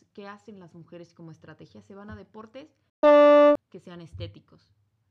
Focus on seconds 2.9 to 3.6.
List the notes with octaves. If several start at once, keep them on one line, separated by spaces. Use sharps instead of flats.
D4